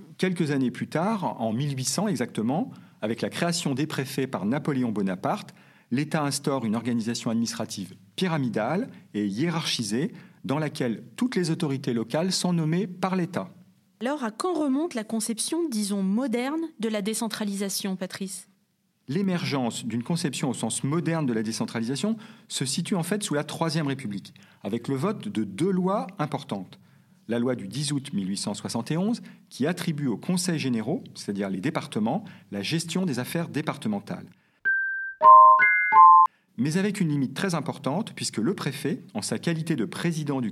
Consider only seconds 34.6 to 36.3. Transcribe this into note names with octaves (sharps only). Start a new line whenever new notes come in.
G6
D#5 A#5 C6
F#6 G#6 C7
A5 C6